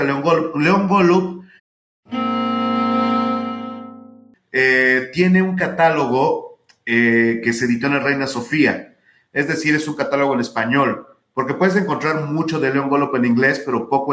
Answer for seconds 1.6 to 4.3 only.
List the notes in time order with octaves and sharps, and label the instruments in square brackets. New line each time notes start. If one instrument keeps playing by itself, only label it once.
[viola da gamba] G#2 A#3 C4